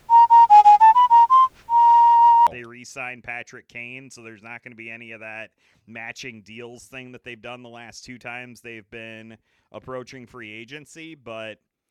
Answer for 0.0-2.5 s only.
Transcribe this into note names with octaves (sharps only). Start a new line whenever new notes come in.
A#5
A#5
G#5
G#5
A5
B5
A#5
C6
A#5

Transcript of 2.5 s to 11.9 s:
if they re-sign Patrick Kane. So there's not going to be any of that matching deals thing that they've done the last two times they've been approaching free agency. But